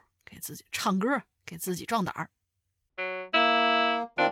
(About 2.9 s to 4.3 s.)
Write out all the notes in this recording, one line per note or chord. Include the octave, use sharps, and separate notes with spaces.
F#3
A#3 E4
D#3 C4 D4 F4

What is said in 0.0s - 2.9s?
给自己唱歌，给自己壮胆儿，